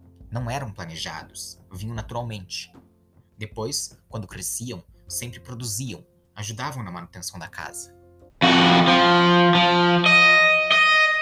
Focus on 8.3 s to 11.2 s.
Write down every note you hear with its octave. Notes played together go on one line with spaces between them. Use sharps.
F2 F#4
F3
F3
D#5
D#5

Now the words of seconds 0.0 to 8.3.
Não eram planejados, vinham naturalmente. Depois, quando cresciam, sempre produziam, ajudavam na manutenção da casa.